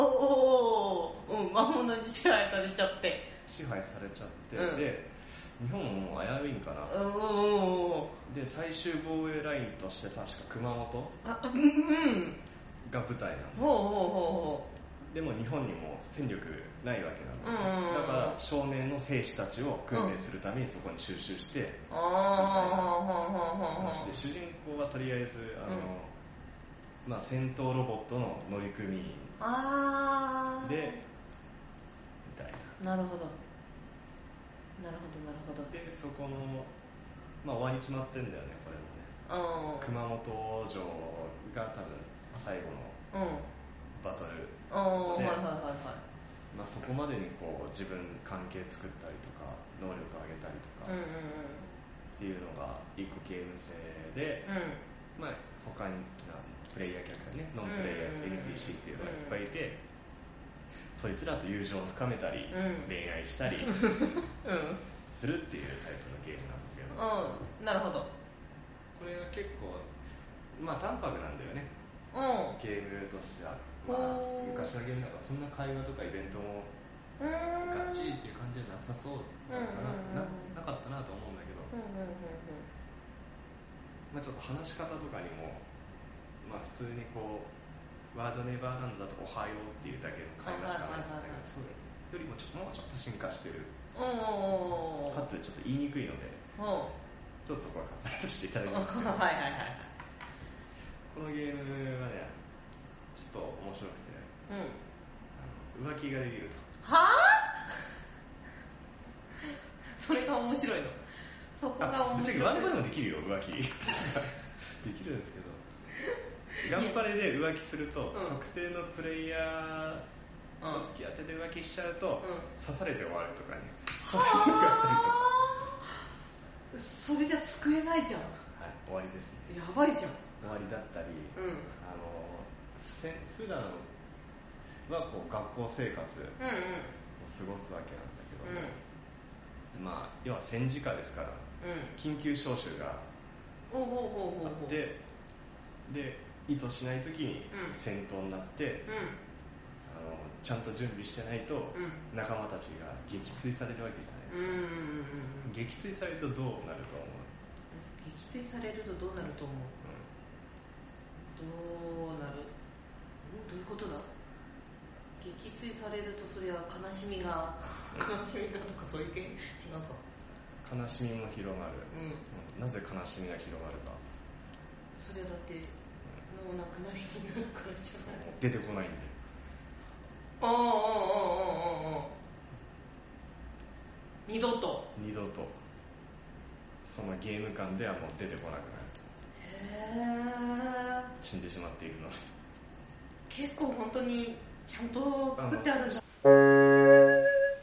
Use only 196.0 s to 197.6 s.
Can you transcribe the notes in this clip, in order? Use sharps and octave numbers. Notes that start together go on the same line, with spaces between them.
C#3 C#5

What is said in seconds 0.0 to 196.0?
おおおうん魔物に支配されちゃって。支配されちゃって、うん。で日本も危ういんかな、で最終防衛ラインとして確か熊本あうんうん。が舞台なのほうほうほうほでも日本にも戦力ないわけなの、うんうんうん。だから少年の兵士たちを訓練するためにそこに収集して、うああほうほうほうほう話で主人公はとりあえずあの、うん。まあ、戦闘ロボットの乗組員でみたいな。なるほど。なるほどなるほど。でそこの、まあ、終わり決まってんだよねこれもね。うん。熊本城が多分最後のうんバトル、うんはいではいはいはい。まあ、そこまでにこう自分関係作ったりとか能力上げたりとか、うんうんっていうのが一個ゲーム性で、うん。まあ、他になプレイヤーキャラクターねノンプレイヤーとうんうんうん。NPC っていうのがいっぱいいて、そいつらと友情を深めたり、うん。恋愛したり うん。うんするっていうタイプのゲームなんだけど、うん。なるほど。これが結構まあ淡白なんだよね。うんゲームとしては、まあ昔のゲームだからそんな会話とかイベントもうーん。ガッチリっていう感じじゃなさそうだったな,、ななかったなと思うんだけど、うんうんうんまあ、ちょっと話し方とかにも、まあ、普通にこうワードネバーランドだと「おはよう」っていうだけの会話しかないって言ってたけそれよりもちょもうちょっと進化してる。かつちょっと言いにくいのでちょっとそこは割愛させていただきおます。はいはいはいこのゲームはねちょっと面白くてうん。浮気ができると。はあそれが面白いの。そこが面白い。ちゃけワンでもできるよ浮気。できるんですけど。ガンパレで浮気すると、うん。特定のプレイヤうんと付き合ってて浮気しちゃうと、うん。刺されて終わるとかね。はあ それじゃ救えないじゃん。はい、終わりですね。やばいじゃん。終わりだったり、うん。あのせ普段はこう学校生活をうん。過ごすわけなんだけども、まあ要は戦時下ですからうん。うん緊急招集があってで意図しない時にうん。戦闘になって、うん。あのちゃんと準備してないとうん。仲間たちが撃墜されるわけじゃないですか、うんうんうんうん。撃墜されるとどうなると思う、撃墜されるとどうなると思う？どうなる？んどういうことだ？撃墜されるとそれは悲しみが悲しみがとかそういう系？違うか。うん悲しみも広がる、うん。うん。なぜ悲しみが広がるか、それはだってもうなくなりになるからじゃない？出てこないんで。おおおおおおお二度と。二度とそのゲーム感ではもう出てこなくなる。へえ死んでしまっているの。で結構本当にちゃんと作ってあるんだね。